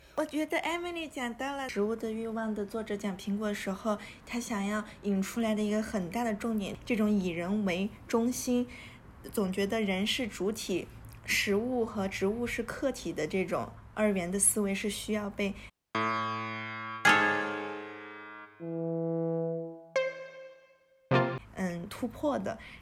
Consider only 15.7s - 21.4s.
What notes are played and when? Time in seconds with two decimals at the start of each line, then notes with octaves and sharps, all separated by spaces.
15.95 A2
17.05 G#2 G#4 A4 C#5 F6
18.62 E3
19.96 C5
21.11 C3 F3 A#3 F4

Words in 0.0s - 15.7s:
我觉得 Emily 讲到了《植物的欲望》的作者讲苹果的时候，他想要引出来的一个很大的重点，这种以人为中心，总觉得人是主体，食物和植物是客体的这种二元的思维是需要被